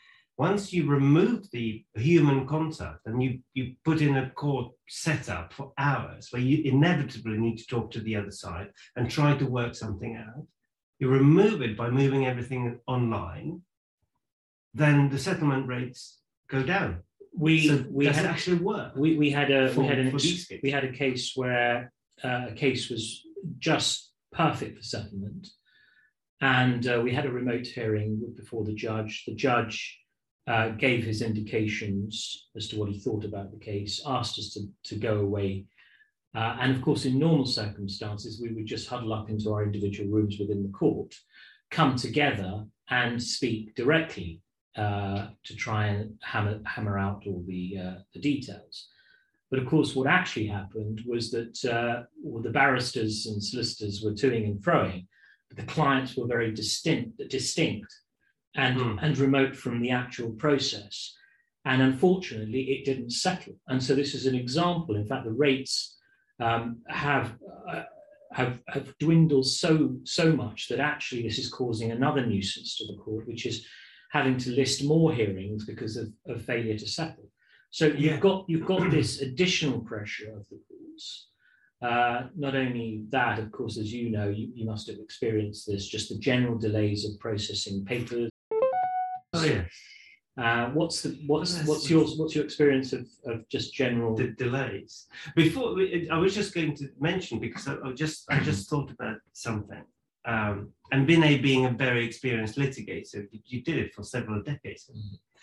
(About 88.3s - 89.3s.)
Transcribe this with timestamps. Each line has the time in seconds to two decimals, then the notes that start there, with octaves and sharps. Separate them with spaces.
88.51 A4
88.62 C5
88.73 F#5
88.83 F#5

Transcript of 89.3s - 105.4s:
Oh, yeah. Uh, what's the what's what's your what's your experience of, of just general the delays? Before I was just going to mention because I, I just I just thought about something. um, and Vinay being a very experienced litigator, you did it for several decades.